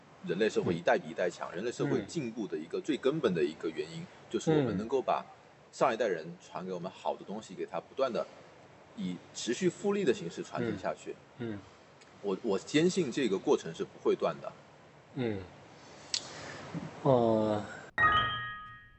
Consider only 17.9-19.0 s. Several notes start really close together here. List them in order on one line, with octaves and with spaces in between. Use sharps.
A#6 D#6 G#6 F#7 G7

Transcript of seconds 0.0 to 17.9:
人类社会一代比一代强，人类社会嗯。进步的一个最根本的一个原因，就是我们嗯能够把上一代人传给我们好的东西，给他不断的以持续复利的形式传承下去。嗯。我我坚信这个过程是不会断的。嗯，呃，